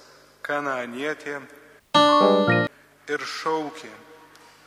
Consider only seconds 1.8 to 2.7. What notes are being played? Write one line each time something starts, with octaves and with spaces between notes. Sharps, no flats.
D4 F#6
C6 C#6
G3 G#3 B4
A#2 F3 F6 A#6 D#7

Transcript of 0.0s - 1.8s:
kananietė,